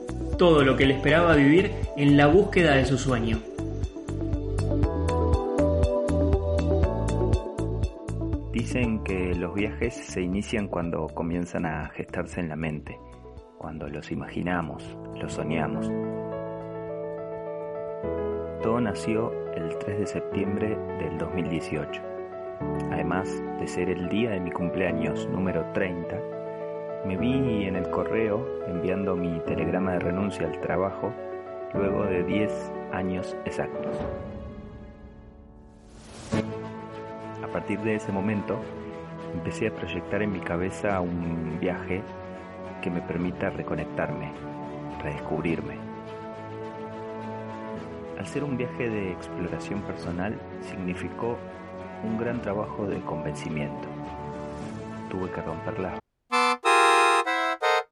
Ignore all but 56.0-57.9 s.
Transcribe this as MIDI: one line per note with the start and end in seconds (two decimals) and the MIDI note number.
56.32 56.52 59
56.32 56.52 81
56.32 56.52 84
56.32 56.52 86
56.32 56.52 88
56.65 57.20 65
56.65 57.20 67
56.65 57.20 68
56.65 57.20 70
56.65 57.20 87
56.65 57.20 88
57.26 57.53 64
57.26 57.53 72
57.26 57.53 76
57.26 57.53 78
57.62 57.79 69
57.62 57.79 70
57.62 57.79 72
57.62 57.79 75
57.62 57.79 78